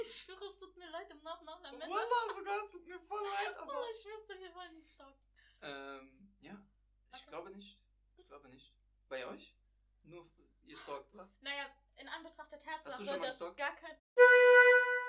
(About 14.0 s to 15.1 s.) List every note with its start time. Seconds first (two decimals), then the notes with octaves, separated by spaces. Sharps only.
14.19 B4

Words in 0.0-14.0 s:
ich schwöre, es tut mir leid im Namen nach der Männer. Wallah, sogar, es tut mir voll leid, Oh, aber. ich schwör's wir wollen nicht stalken. Ähm, ja. Ich Okay. glaube nicht. Ich glaube nicht. Bei euch? Nur ihr stalkt, oder? Naja, in Anbetracht der Tatsache, dass gar kein.